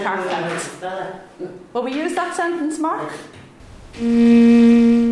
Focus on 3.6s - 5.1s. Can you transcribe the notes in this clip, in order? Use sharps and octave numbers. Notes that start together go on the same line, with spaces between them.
A#3